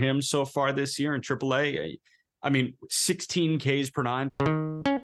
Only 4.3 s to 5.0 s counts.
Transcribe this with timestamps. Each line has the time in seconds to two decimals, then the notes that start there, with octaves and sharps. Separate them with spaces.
4.40 C#3
4.46 D#3
4.86 C#4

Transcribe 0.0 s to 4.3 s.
him so far this year in AAA. I mean, 16 Ks per nine,